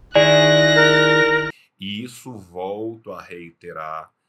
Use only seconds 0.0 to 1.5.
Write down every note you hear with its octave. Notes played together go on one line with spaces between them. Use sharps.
D#3 E4 G#4 D5 F#6 A#6
A#4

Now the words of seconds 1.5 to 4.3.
E isso, volto a reiterar,